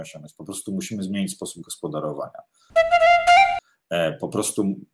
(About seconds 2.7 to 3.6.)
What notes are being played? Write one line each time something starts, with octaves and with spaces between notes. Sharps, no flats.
E5
F5
E5
F5
F5
G5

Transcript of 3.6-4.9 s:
E, po prostu